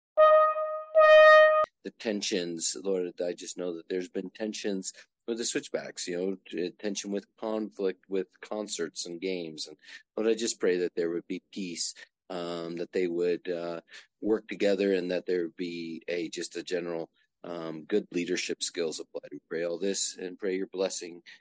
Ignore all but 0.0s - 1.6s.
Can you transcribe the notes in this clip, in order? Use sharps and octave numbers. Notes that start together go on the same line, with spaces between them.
D#5
D#5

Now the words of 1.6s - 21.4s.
the tensions, Lord, I just know that there's been tensions with the switchbacks, you know, tension with conflict with concerts and games, and Lord, I just pray that there would be peace um, that they would uh, work together and that there would be a just a general um, good leadership skills applied. We pray all this and pray your blessing